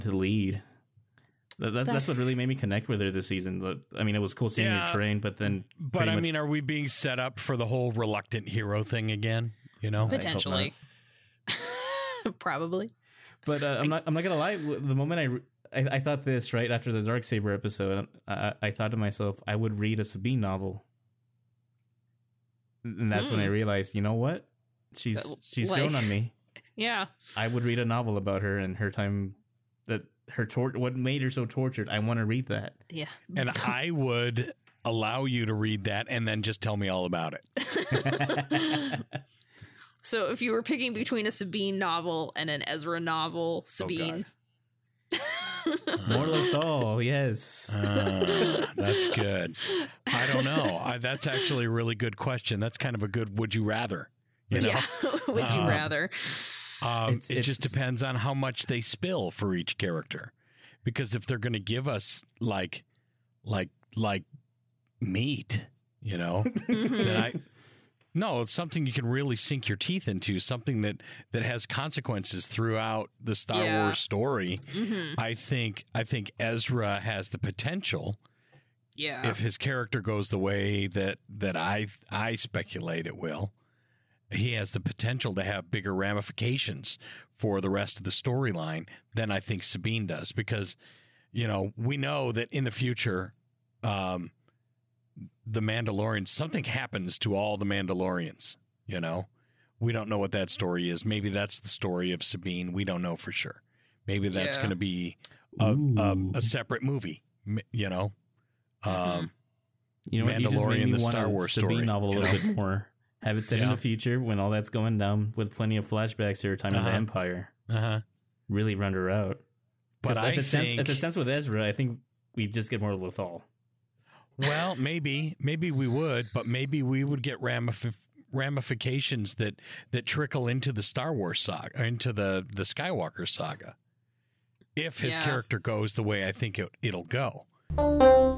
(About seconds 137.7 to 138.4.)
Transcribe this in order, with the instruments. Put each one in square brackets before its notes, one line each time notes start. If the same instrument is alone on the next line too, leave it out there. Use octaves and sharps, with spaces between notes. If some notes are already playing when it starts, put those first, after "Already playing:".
Already playing: [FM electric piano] D2 D3 F3
D4
C4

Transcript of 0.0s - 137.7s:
to lead. That, that, that's, That's- what really made me connect with her this season. I mean, it was cool seeing Yeah. her train, but then. But I much- mean, are we being set up for the whole reluctant hero thing again? You know, potentially probably But uh, I'm not. I'm not gonna lie. The moment I, re- I, I thought this right after the Dark Saber episode, I, I thought to myself, I would read a Sabine novel, and that's when I Hmm. realized, you know what? She's she's like- grown on me. yeah I would read a novel about her and her time that her tor- what made her so tortured. I want to read that. yeah and I would allow you to read that and then just tell me all about it. So if you were picking between a Sabine novel and an Ezra novel, Oh, Sabine. More Lothal, yes. Uh, that's good. I don't know. I, that's actually a really good question. That's kind of a good would you rather. You know, yeah, would you Um, rather? um, It's- it just depends on how much they spill for each character. Because if they're going to give us like, like, like meat, you know, then I. No, it's something you can really sink your teeth into. Something that that has consequences throughout the Star Yeah. Wars story. Mhm. I think I think Ezra has the potential Yeah. if his character goes the way that that I I speculate it will, he has the potential to have bigger ramifications for the rest of the storyline than I think Sabine does because you know we know that in the future um the Mandalorians something happens to all the Mandalorians you know we don't know what that story is maybe that's the story of Sabine we don't know for sure maybe that's Yeah. going to be a, a, a separate movie you know um You know what? You Mandalorian, the Star Wars Sabine story, novel a little bit more. Have it set in the future when all that's going down with plenty of flashbacks to her time in the Uh-huh. Empire. Uh-huh. Really run her out. But 'Cause I if it sense, think- if it sense with Ezra, I think we just get more Lothal. Well, maybe, maybe we would, but maybe we would get ramif- ramifications that that trickle into the Star Wars saga, into the the Skywalker saga. If his Yeah. character goes the way I think it, it'll go,